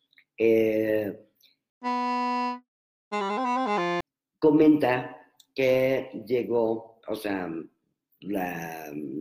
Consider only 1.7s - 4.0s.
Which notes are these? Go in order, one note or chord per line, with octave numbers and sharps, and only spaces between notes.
B3
G#3
G3
G#3
C4
B3
C4
G#3
F3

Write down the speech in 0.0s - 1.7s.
eh,